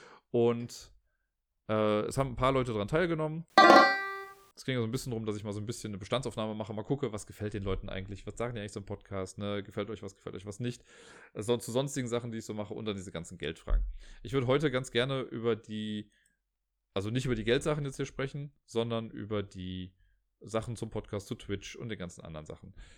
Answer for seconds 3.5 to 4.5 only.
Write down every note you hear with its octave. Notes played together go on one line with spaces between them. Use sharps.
G4
F4
C#4
G4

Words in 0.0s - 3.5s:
Und Äh, es haben ein paar Leute daran teilgenommen.